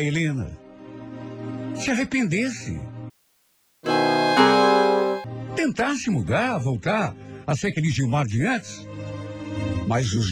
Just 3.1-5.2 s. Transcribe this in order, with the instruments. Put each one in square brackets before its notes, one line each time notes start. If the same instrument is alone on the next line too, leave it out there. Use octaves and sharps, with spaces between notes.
[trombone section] B2 D#3 [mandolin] E4 [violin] C5 G#5
[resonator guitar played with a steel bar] C3 C4 A#4 [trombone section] G3 [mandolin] G#4 F#5